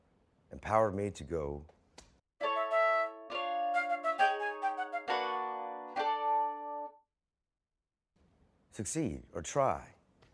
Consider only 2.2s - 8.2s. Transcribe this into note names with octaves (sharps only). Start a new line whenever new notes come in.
E4 A4 C#5 D5
E5
E5
D4 F4 A#4 C#5
F5
F5
E5
D#4 G#4 C#5 G5
G#5
G5
F#5
F5
A#3 D4 F#4 B4 F#5
D4 F#4 A4 D5 G5